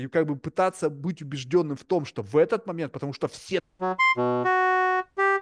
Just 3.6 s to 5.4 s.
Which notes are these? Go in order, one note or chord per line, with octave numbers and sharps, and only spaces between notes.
F#3
C6
B2
F#4
G4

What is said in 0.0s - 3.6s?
И как бы пытаться быть убежденным в том, что в этот момент, потому что все